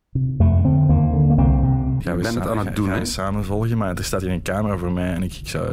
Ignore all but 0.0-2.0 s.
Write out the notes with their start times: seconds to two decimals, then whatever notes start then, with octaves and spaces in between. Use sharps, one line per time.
0.15 C3
0.40 F2 A3
0.65 D3 C4
0.89 D#2 A#3
1.13 D3
1.30 A#3
1.38 C2 C4
1.63 C3